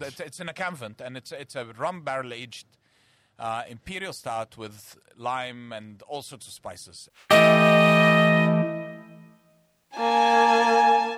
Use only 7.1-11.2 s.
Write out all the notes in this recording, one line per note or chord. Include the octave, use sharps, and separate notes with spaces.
E3 A3 G4 D#5
A#3 G#5 A5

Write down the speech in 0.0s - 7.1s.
It's, it's in a Canvent, and it's it's a rum barrel aged uh, imperial stout with lime and all sorts of spices.